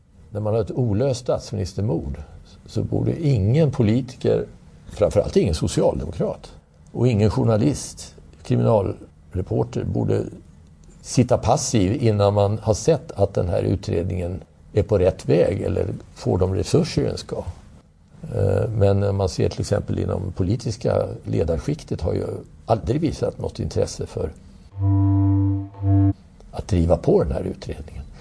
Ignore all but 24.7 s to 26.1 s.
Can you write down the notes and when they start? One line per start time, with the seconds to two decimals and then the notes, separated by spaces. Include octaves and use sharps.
24.74 G2
25.76 G2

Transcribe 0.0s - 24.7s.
När man har ett olöst statsministermord så borde ingen politiker, framförallt ingen socialdemokrat och ingen journalist, kriminalreporter, borde sitta passiv innan man har sett att den här utredningen är på rätt väg eller får de resurser den ska. Eh, men man ser till exempel inom politiska ledarskiktet har ju aldrig visat något intresse för